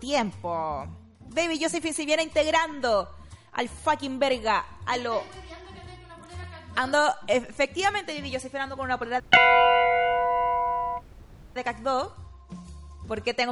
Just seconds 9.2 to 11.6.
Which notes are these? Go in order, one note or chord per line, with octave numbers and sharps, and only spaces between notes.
B4 F5 F#5